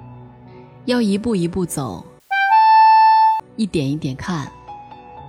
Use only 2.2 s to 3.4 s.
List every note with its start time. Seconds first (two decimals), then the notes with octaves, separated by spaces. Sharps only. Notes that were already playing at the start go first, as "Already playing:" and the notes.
2.32 G5
2.52 A5